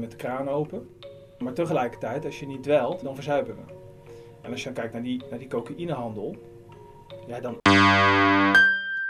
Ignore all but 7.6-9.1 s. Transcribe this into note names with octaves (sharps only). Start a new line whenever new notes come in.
G2
G6